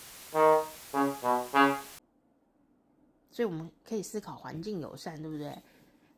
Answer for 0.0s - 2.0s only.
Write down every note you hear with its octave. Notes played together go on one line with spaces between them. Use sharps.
D#3
C#3
B2
C#3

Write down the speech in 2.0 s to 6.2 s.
所以我们可以思考环境友善，对不对？